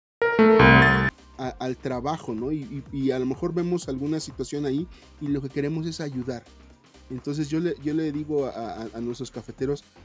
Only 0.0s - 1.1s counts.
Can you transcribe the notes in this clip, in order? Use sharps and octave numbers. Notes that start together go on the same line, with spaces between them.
A#4
A3
C2
A6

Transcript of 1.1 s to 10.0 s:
al trabajo, ¿no? Y, a lo mejor vemos alguna situación ahí y lo que queremos es ayudar. Entonces yo le, yo le digo a nuestros cafeteros,